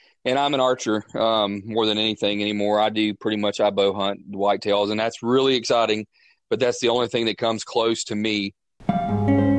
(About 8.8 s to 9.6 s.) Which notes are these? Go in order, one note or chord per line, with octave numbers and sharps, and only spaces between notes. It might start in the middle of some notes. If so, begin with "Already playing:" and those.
G3 F5
G#2
C#4
C5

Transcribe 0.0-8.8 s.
And I'm an archer um, more than anything anymore. I do pretty much I bow hunt whitetails, and that's really exciting. But that's the only thing that comes close to me